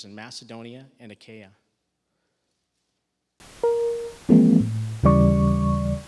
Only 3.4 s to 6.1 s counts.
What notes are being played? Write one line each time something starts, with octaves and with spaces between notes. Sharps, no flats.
A#4
E3 F3 G#3 A#3 C4
A2
D#2 C#3 E3 G3 D5 C#6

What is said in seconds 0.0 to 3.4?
in Macedonia and Achaia.